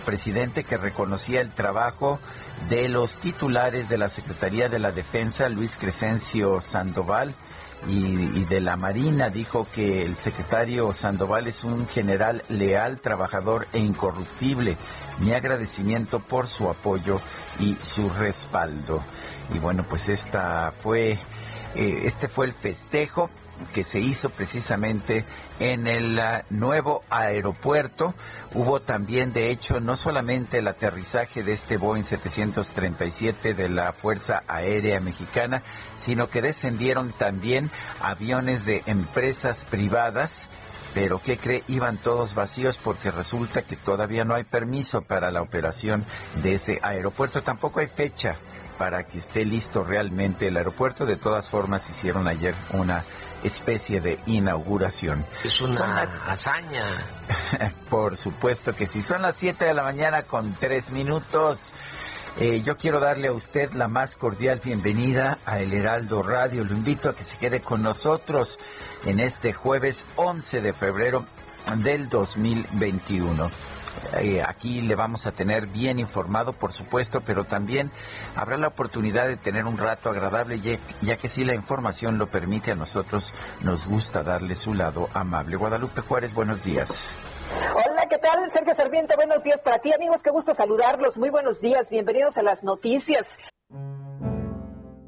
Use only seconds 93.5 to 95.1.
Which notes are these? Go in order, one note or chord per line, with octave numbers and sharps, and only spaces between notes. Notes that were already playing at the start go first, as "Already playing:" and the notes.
C#3
C2 F2 B2 A3 C#4
C3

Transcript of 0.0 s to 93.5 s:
presidente que reconocía el trabajo de los titulares de la Secretaría de la Defensa, Luis Crescencio Sandoval, y, de la Marina. Dijo que el secretario Sandoval es un general leal, trabajador e incorruptible. Mi agradecimiento por su apoyo y su respaldo. Y bueno, pues esta fue, este fue el festejo que se hizo precisamente en el uh, nuevo aeropuerto. Hubo también, de hecho, no solamente el aterrizaje de este Boeing 737 de la Fuerza Aérea Mexicana, sino que descendieron también aviones de empresas privadas. Pero ¿qué cree? Iban todos vacíos porque resulta que todavía no hay permiso para la operación de ese aeropuerto. Tampoco hay fecha para que esté listo realmente el aeropuerto. De todas formas, hicieron ayer una especie de inauguración. Es una hazaña. Por supuesto que sí. Son las 7 de la mañana con 3 minutos. Eh, yo quiero darle a usted la más cordial bienvenida a El Heraldo Radio. Lo invito a que se quede con nosotros en este jueves 11 de febrero del 2021. Eh, aquí le vamos a tener bien informado, por supuesto, pero también habrá la oportunidad de tener un rato agradable, ya, ya, que si la información lo permite, a nosotros nos gusta darle su lado amable. Guadalupe Juárez, buenos días. Hola, ¿qué tal? Sergio Sarmiento, buenos días para ti, amigos, qué gusto saludarlos. Muy buenos días, bienvenidos a las noticias.